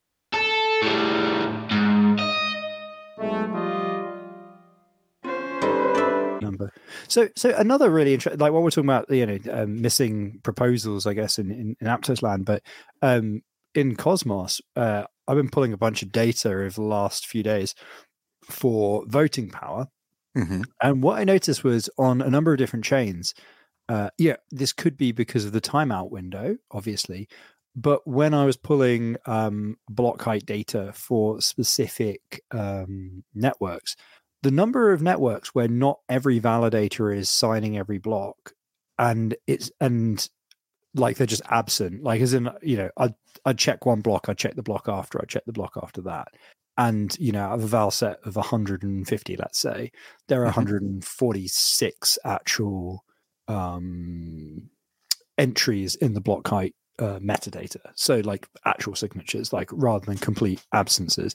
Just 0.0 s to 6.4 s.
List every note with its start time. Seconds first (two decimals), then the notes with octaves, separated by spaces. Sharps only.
0.34 A4
0.82 A2 G3
1.71 G#2
2.19 D#5
3.19 B1 G#3 A3
3.53 F3 G3 F4 G4 D#5
5.24 C#4 F4 C5
5.62 G3 D#4 A4 B4 D#5
5.95 D4 A4 D5 E5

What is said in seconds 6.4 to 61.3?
number. So so another really interesting, like what we're talking about, you know, um, missing proposals, I guess in in, in Aptos land, but um, in Cosmos, uh, I've been pulling a bunch of data over the last few days for voting power, Mhm. and what I noticed was on a number of different chains. Uh, yeah, this could be because of the timeout window, obviously. But when I was pulling um, block height data for specific um, networks, the number of networks where not every validator is signing every block, and it's and like they're just absent. Like as in, you know, I'd I'd check one block, I'd check the block after, I'd check the block after that. And you know, out of a val set of 150, let's say, there are Mhm. 146 actual um, entries in the block height uh, metadata. So like actual signatures, like rather than complete absences.